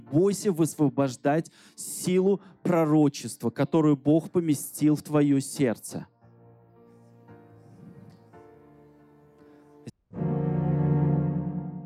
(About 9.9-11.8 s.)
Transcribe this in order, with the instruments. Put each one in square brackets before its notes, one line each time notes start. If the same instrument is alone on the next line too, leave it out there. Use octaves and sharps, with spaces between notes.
[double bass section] E2 D3 F3 F#3 A#3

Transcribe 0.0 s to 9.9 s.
бойся высвобождать силу пророчества, которую Бог поместил в твое сердце. И